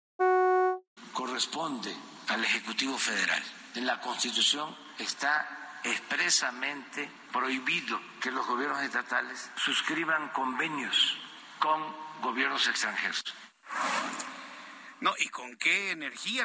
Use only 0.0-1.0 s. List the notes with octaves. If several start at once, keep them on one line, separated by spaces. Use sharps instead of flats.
F#4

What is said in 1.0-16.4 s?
corresponde al Ejecutivo Federal. En la Constitución está expresamente prohibido que los gobiernos estatales suscriban convenios con gobiernos extranjeros. No, ¿y con qué energía?